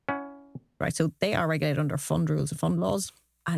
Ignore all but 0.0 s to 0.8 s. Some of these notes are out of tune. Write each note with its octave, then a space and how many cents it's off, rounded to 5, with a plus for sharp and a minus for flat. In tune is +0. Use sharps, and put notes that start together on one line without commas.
C#4 +20 E4 +0 F#5 +0